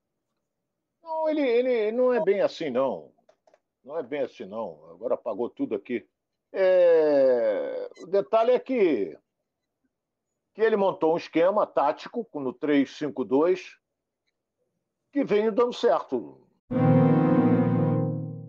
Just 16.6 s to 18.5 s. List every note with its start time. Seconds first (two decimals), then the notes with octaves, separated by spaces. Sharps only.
16.72 A#2 D#3 F3 B3 C4